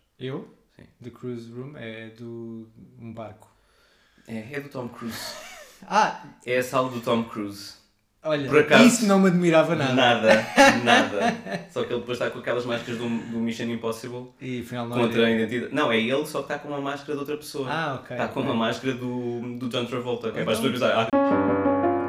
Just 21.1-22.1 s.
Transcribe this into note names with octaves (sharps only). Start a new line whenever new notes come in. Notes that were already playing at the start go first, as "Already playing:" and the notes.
C#4
G2
G2
C#4
F4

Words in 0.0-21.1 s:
Eu? Sim. The Cruise Room é do um barco. É, é do Tom Cruise. Ah, É a sala do Tom Cruise. olha, Por acaso- isso não me admirava nada. Nada, nada. Só que ele depois está com aquelas máscaras do, do Mission Impossible E afinal não contra a era. identidade. Não, é ele, só que está com uma máscara de outra pessoa. Ah, ok. Está com uma máscara do, do John Travolta, que é para as Então- pessoas pensarem,